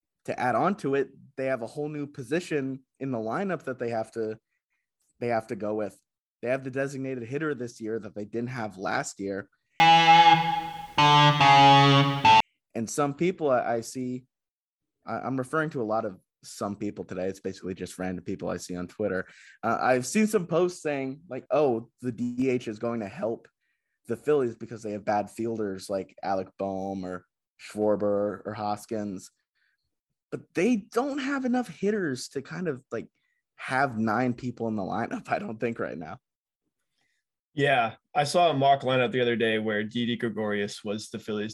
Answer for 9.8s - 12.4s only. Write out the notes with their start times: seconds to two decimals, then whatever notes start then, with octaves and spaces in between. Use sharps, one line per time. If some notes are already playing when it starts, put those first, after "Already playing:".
Already playing: E3
10.98 D3
11.41 C#3
12.25 A2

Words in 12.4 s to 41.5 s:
And some people I see, I'm referring to a lot of some people today. It's basically just random people I see on Twitter. Uh, I've seen some posts saying like, "Oh, the DH is going to help the Phillies because they have bad fielders like Alec Bohm or Schwarber or Hoskins, but they don't have enough hitters to kind of like have nine people in the lineup. I don't think right now. Yeah, I saw a mock lineup the other day where Didi Gregorius was the Phillies'